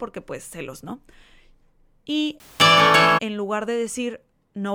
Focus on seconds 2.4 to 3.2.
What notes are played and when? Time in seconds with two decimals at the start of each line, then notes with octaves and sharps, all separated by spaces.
2.60 E3 D5
2.77 A3 C#4
2.94 E3 C#5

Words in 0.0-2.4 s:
porque pues celos, ¿no? Y